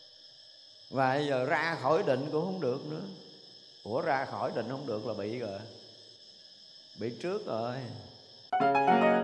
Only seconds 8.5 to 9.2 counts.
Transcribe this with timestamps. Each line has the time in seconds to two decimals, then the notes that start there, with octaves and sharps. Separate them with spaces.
8.53 F#5
8.60 C#3 F5
8.75 G#5
8.87 F#3 A#3 F#5
9.01 D#5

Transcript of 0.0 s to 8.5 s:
Và bây giờ ra khỏi định cũng không được nữa. Ủa, ra khỏi định không được là bị rồi. Bị trước rồi.